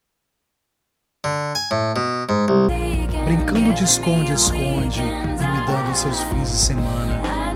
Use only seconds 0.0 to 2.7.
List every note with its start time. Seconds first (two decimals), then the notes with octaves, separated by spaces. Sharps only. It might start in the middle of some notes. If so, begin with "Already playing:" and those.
1.24 D3
1.55 G#5
1.71 A2
1.96 B2
2.29 G#2
2.48 C2